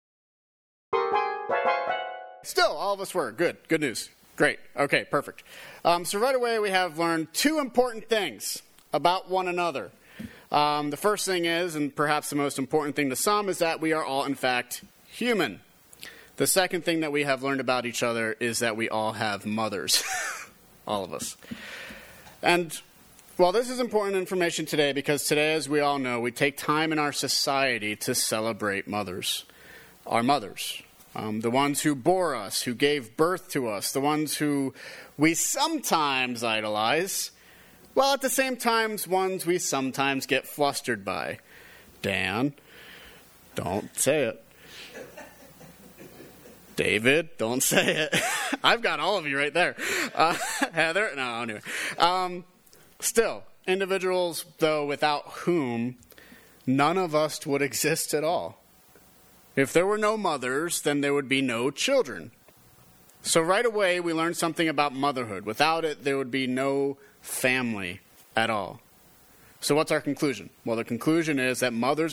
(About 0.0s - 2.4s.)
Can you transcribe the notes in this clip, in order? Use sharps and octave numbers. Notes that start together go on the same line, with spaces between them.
G4 A4 A#4 C6 C#6 D#6
G#4 G5 G#5 C6
B4 C#5 E5 F5 A5
C5 E5 F5 G#5 C6 C#6
E5 F#5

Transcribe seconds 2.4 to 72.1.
still, all of us were. Good. Good news. Great. Okay, perfect. Um, so right away, we have learned two important things about one another. Um, the first thing is, and perhaps the most important thing to some, is that we are all, in fact, human. The second thing that we have learned about each other is that we all have mothers. all of us. And well, this is important information today because today, as we all know, we take time in our society to celebrate mothers, our mothers, um, the ones who bore us, who gave birth to us, the ones who we sometimes idolize, while at the same time, ones we sometimes get flustered by. Dan, don't say it. David, don't say it. I've got all of you right there. Uh, Heather, no, anyway. Um, still, individuals, though, without whom none of us would exist at all. If there were no mothers, then there would be no children. So, right away, we learn something about motherhood. Without it, there would be no family at all. So, what's our conclusion? Well, the conclusion is that mothers